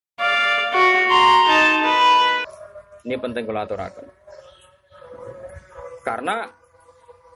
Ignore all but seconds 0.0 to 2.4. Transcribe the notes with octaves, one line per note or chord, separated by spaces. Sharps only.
D5 F5
F#4
A#5 C6
D#4 A5
B4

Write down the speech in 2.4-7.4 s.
ini penting kalau aturakan karena